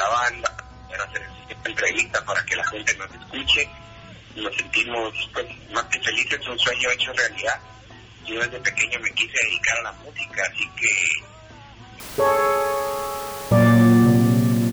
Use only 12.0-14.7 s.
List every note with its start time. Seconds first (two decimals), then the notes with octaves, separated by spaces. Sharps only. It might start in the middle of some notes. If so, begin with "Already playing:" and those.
12.18 G#4 A4 C#5
13.51 A#2 F#3 D5
14.04 C3